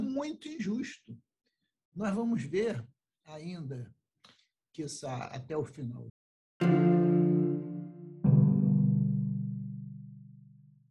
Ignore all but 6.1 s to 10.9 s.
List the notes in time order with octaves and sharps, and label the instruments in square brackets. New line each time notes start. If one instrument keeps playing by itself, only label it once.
[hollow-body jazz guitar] D3 F3
[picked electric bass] B2 D3 G3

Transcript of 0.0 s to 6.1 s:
muito injusto. Nós vamos ver ainda que até o final